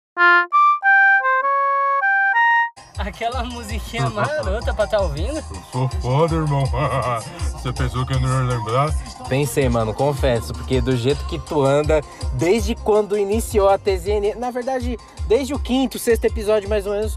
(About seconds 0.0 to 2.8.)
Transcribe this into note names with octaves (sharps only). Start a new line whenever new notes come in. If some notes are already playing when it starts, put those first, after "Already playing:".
F4
D6
G5
C5
C#5
G5
A#5